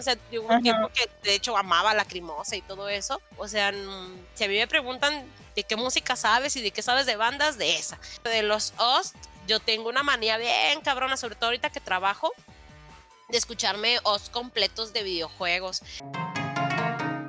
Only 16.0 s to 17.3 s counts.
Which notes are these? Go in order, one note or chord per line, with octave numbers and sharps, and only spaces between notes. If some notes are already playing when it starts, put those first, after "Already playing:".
Already playing: C#3
F#3 C5
C#3 G#4
C#3 F4
F#4
A#3 F4
C#3 D#4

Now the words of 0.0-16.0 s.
o sea, hubo un tiempo que de hecho amaba la crimosa y todo eso. O sea, si a mí me preguntan de qué música sabes y de qué sabes de bandas, de esa. De los Ost, yo tengo una manía bien cabrona, sobre todo ahorita que trabajo de escucharme os completos de videojuegos.